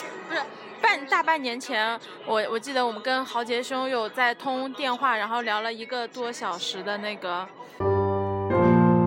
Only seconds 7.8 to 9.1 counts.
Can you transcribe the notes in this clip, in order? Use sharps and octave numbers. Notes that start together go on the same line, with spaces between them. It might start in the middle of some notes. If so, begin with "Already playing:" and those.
Already playing: G2 G3 D5
A#2 F3 C5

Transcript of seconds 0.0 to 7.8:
不是半大半年前，我我记得我们跟豪杰兄有在通电话，然后聊了一个多小时的那个